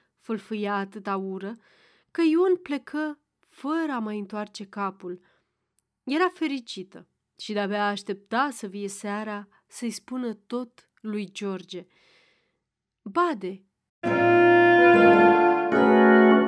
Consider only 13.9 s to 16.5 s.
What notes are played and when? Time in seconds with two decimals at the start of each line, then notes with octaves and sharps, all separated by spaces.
14.04 A#2 C4 D#4 F4
14.78 B4
14.93 D#3 A3 C4
15.13 D3 A3
15.72 A3 C#4 F#4 G#4 A#4 B4